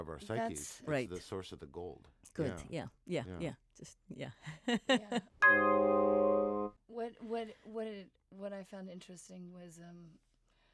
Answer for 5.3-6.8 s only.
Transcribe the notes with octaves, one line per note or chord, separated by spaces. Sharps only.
G#2 G4 C#5 C6 D#6 G#6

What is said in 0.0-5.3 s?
of our psyches. that's- It's Right. the source of the gold. good. Yeah. Yeah, yeah, yeah. Yeah. Just yeah. yeah.